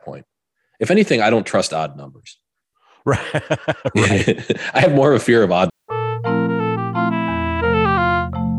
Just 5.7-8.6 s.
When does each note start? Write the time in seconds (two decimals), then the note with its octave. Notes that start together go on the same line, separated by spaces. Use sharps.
5.90 A#2 A4
6.24 F3 A3 C4 E4 A#4
6.48 A#4
6.59 A#2 A4
6.77 G4
6.93 F3 A3 C4 E4 F4
7.11 E4
7.28 E2
7.62 C3 F3 A3 A#4
7.74 A4
7.85 G4
7.97 E2 F4
8.33 C3 F3 A3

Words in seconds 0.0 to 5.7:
point. If anything, I don't trust odd numbers. Right. right. I have more of a fear of odd